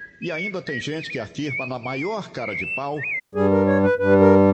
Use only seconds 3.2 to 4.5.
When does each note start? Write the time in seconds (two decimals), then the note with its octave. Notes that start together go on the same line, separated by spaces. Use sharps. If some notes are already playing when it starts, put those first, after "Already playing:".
3.35 G2 G3 G#4
3.51 A#4
3.67 C#5
3.83 B4
3.99 G2 G3 B4
4.20 A#4